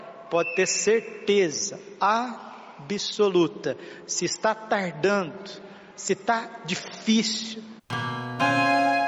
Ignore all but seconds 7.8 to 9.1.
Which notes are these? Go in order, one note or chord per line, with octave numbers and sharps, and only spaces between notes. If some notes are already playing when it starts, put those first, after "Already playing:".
B2 A#3
C4 C#4 F4 F5 G#5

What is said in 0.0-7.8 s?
pode ter certeza absoluta, se está tardando, se está difícil,